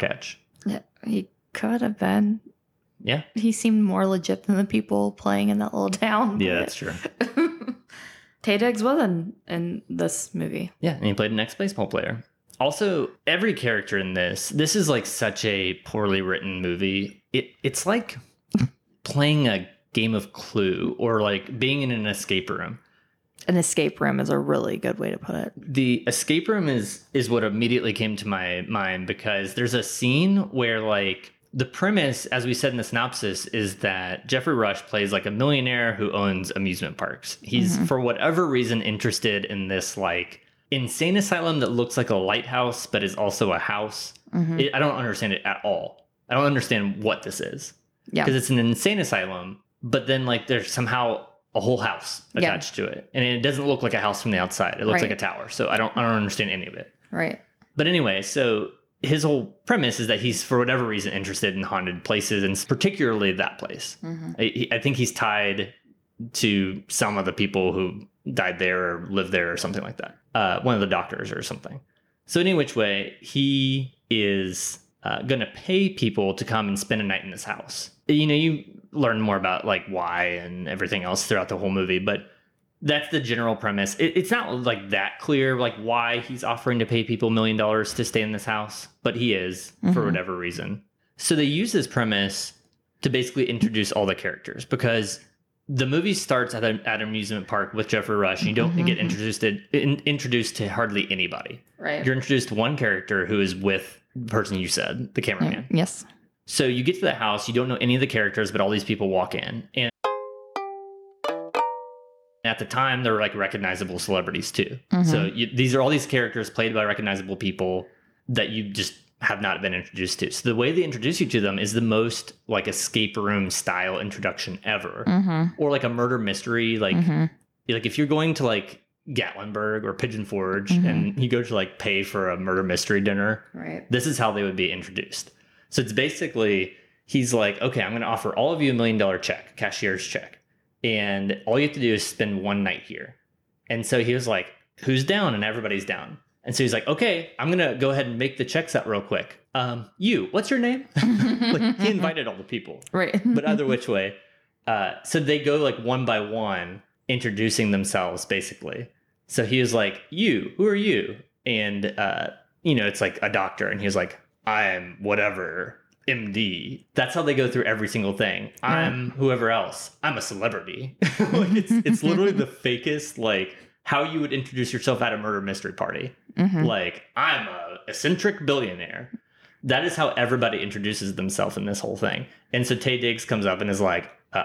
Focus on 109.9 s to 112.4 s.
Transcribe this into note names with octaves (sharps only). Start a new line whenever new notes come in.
G#4 C5
G4
E3 D5
B4 D5 A#5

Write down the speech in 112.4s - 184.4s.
at the time, they're like recognizable celebrities too. Mm-hmm. So you, these are all these characters played by recognizable people that you just have not been introduced to. So the way they introduce you to them is the most like escape room style introduction ever, mm-hmm. or like a murder mystery. Like, like if you're going to like Gatlinburg or Pigeon Forge and you go to like pay for a murder mystery dinner, Right. this is how they would be introduced. So it's basically he's like, okay, I'm going to offer all of you a million dollar check, cashier's check, and all you have to do is spend one night here. And so he was like, who's down? And everybody's down. And so he's like, okay, I'm going to go ahead and make the checks out real quick. Um, you, what's your name? like he invited all the people Right. but either which way. Uh, so they go like one by one, introducing themselves basically. So he was like, "You, who are you?" And uh, you know, it's like a doctor, and he was like, "I am whatever MD. That's how they go through every single thing. I'm whoever else. I'm a celebrity. like it's it's literally the fakest like how you would introduce yourself at a murder mystery party. Mhm. Like I'm a eccentric billionaire. That is how everybody introduces themselves in this whole thing. And so Taye Diggs comes up and is like, uh,